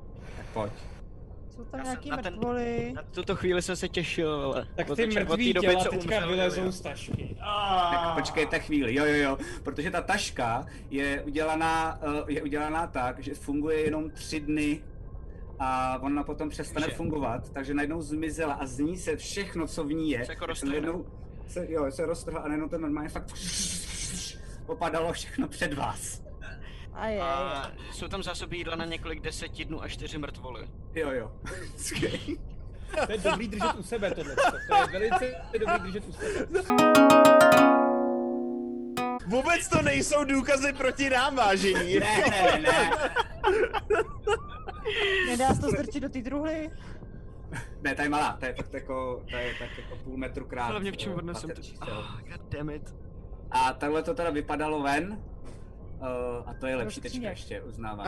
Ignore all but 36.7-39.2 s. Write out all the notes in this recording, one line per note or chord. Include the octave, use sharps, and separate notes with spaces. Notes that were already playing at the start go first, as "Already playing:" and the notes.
Already playing: B3 G#4
D#4
C#4
D#4
D#4
F4
B3
C#4
B3